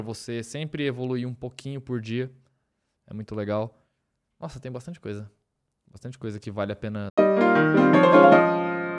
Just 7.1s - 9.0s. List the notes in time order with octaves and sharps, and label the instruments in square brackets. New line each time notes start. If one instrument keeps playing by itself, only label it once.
[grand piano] G3 D#5
A#3 F4
D#3
G3 C4 F4
F3 C#5
C5
G#3 C#4 F4 C#5
F5
F3 D#5